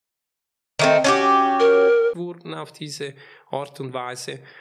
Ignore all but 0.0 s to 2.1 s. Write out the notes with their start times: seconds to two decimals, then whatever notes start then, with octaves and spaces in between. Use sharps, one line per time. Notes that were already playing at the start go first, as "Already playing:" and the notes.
0.79 D#3 A3 C4
1.04 C#4 F#4 G4
1.60 A#4